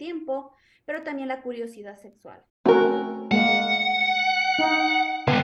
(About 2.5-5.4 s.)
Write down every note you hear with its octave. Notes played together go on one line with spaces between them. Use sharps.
A3 C4 C#4 F#4 A#4
G#3 A#3 F#5
D#4
D3 G3 B3